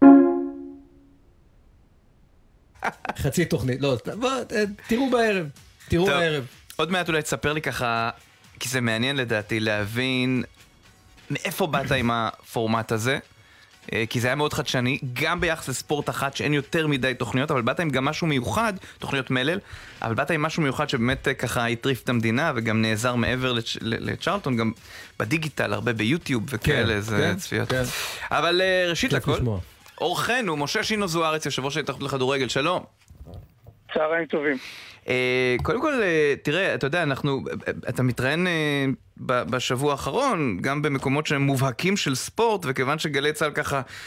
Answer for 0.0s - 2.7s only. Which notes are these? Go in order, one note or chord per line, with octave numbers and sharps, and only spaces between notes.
C#4 F4 G#5